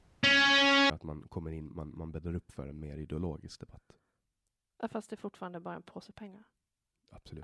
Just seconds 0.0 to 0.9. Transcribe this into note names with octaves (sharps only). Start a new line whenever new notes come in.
C#4